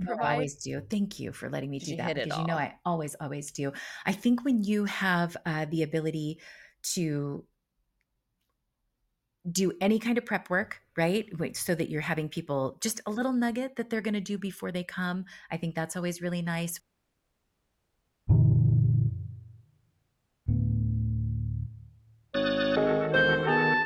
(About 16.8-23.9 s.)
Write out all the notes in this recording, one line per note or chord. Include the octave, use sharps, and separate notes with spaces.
F#2 A#2 D3 E3
D2 A2 D3 B3
G#1 C#5 D#6 F#6 A6
D#3 G#3 F#4 A4
E1 C5 G6
B2 G#4 A5